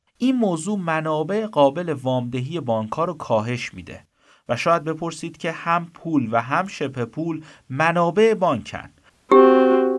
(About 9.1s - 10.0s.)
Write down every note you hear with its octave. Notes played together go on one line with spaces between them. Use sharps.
C4 F#4 G4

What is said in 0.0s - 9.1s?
این موضوع منابع قابل وامدهی بانکها رو کاهش میده. و شاید بپرسید که هم پول و هم شبه پول منابع بانکن.